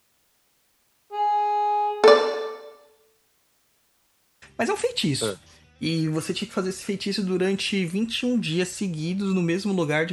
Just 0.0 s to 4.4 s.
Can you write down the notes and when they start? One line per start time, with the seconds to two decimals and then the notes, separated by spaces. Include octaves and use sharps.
1.12 G#4
2.04 A4 D5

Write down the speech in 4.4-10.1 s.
Mas é um feitiço. E você tinha que fazer esse feitiço durante 21 dias seguidos no mesmo lugar, de